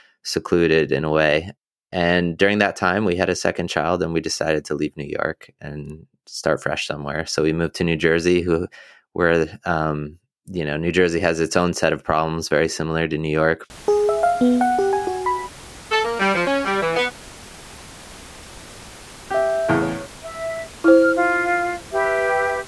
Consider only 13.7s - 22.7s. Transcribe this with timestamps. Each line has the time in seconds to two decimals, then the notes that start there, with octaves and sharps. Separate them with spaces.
13.88 G#4
14.09 E5
14.23 F5
14.41 B3
14.61 F#5
14.79 G4
14.93 G#5
15.07 F#4
15.26 B5
15.91 A4
16.04 A#3
16.20 G3
16.35 F3
16.46 C#4
16.65 G3
16.82 E3
16.96 B3
19.30 G4 E5 G6
19.68 E2 A2 C#3
19.82 C#5
20.22 E5
20.84 E4 C5 F6
21.15 F4
21.92 G4 B4 E5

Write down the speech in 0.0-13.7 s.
secluded in a way. And during that time, we had a second child and we decided to leave New York and start fresh somewhere. So we moved to New Jersey, who where um, you know New Jersey has its own set of problems, very similar to New York.